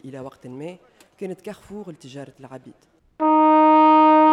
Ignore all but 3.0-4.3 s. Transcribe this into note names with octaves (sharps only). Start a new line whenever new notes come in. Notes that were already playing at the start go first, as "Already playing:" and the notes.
D#4